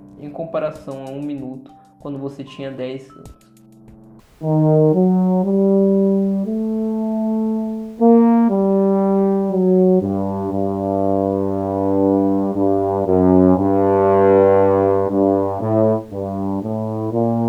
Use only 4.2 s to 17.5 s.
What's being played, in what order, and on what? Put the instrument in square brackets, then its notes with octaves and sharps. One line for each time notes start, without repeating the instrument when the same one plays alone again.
[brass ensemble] D#3
F#3
G3
A3
A#3
G3
F#3
G2
G2
G2
F#2
G2
G2
A2
G2
A2
A#2